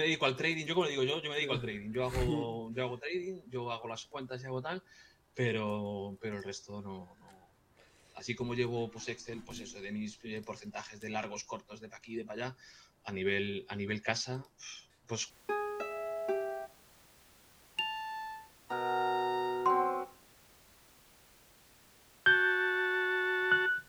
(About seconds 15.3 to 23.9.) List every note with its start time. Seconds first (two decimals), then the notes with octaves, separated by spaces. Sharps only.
15.49 G#4
15.80 E5
16.28 G4
17.79 A5 F7
18.70 B2 A#4 A#5
19.66 F#3 C4 C6
22.26 F#4 A5 G6
23.52 F#6